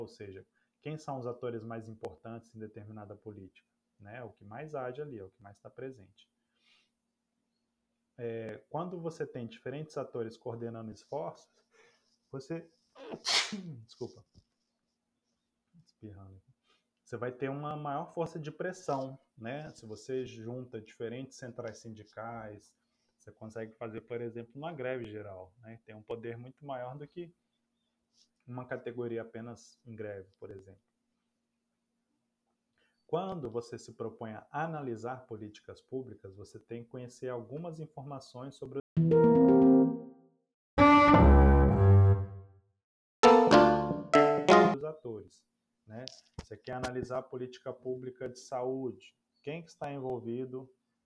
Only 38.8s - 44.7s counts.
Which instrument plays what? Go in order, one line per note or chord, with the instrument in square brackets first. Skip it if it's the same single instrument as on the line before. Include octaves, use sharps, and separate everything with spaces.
[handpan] E3
A#4
A#3
C4
G4
C4
[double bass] D4
C#2
G2
[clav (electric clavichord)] A#3 B3 A4
D2 D4 F4
D3 E5
F#3 G#3 F4 D#5